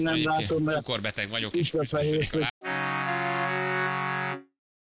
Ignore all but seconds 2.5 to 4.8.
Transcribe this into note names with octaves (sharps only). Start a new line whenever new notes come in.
C#3 F#3 D#4
F4
F#4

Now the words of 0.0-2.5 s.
Nem látom, mert- cukorbeteg vagyok, és.